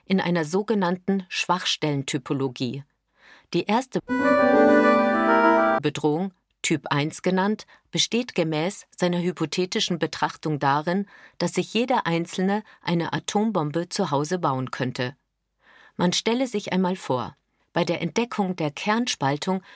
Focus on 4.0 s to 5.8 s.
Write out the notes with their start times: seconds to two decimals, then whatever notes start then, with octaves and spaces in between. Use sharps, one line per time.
4.09 C4 B4
4.19 C#4
4.24 D5
4.31 C#4
4.38 B3 G4
4.53 A3 D4
4.68 B4
4.83 D5
4.98 G4
5.13 E4
5.27 A#4
5.43 E4
5.57 G4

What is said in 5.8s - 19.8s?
Bedrohung Typ 1 genannt, besteht gemäß seiner hypothetischen Betrachtung darin, dass sich jeder Einzelne eine Atombombe zu Hause bauen könnte. Man stelle sich einmal vor, bei der Entdeckung der Kernspaltung